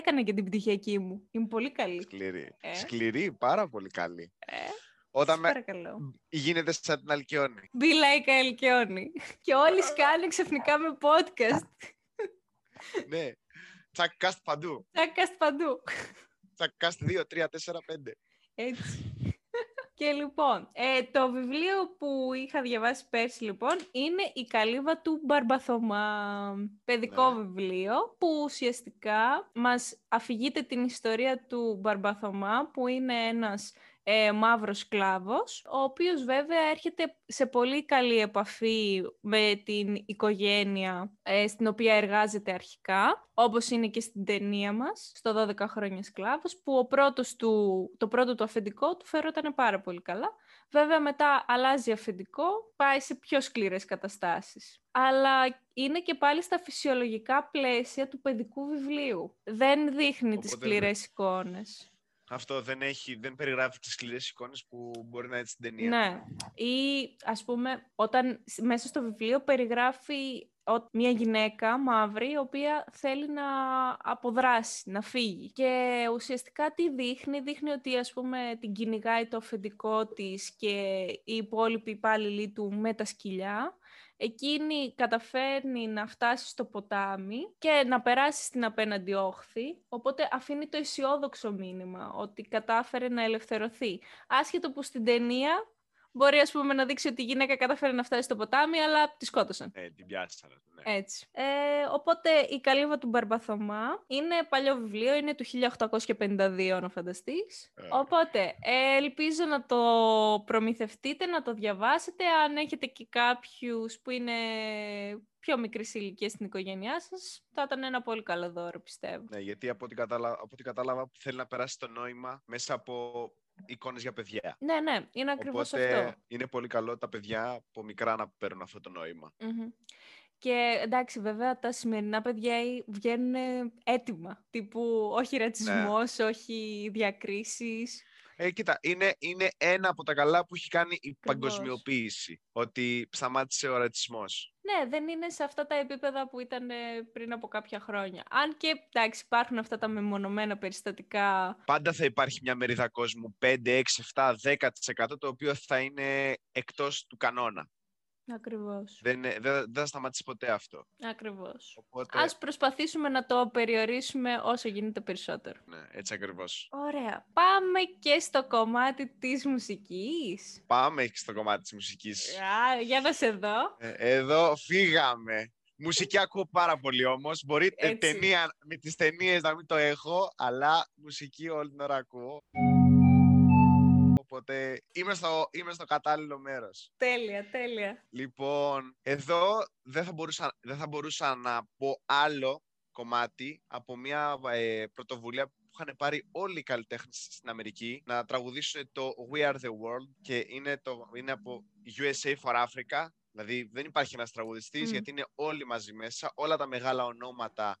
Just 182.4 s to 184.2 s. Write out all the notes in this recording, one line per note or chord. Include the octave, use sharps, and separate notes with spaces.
F#2 C#3 F#3 B3 F#5
G5
A5